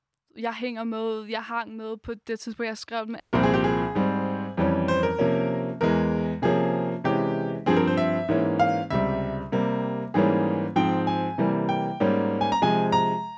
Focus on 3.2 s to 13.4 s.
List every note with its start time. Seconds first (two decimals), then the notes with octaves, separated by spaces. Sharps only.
3.33 C2 A#2 F3 C4 A#4
3.43 G#4
3.54 G4
3.64 G#4
3.95 G#2 G3 C4
4.57 F2 E3 G3 C#4
4.88 C5
5.03 A#4
5.19 C3 F3 A#3 C#4
5.81 E2 E3 G#3 A#4
6.42 C3 F3 A#3 C#4 G#4
7.04 C3 E3 G#3 C#4 G4
7.66 G2 F3 C4 G#4
7.77 A#4
7.87 C5
7.97 E5
8.28 G#2 E3 A#3 C#4
8.59 F5
8.90 C#2 C3 G3 E5
9.52 C3 G3 A#3
10.14 G#2 E3 G3 A#3 C#4 G#4
10.76 G#2 F3 C4 G5
11.07 G#5
11.38 C3 E3 G3 A#3
11.69 G5
12.00 G#2 G3 A#3 C#4
12.41 G#5
12.52 A#5
12.62 C3 F3 G#3 G#5
12.92 A#5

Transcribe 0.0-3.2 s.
jeg hænger med, jeg hang med på det tidspunkt, jeg skrev med.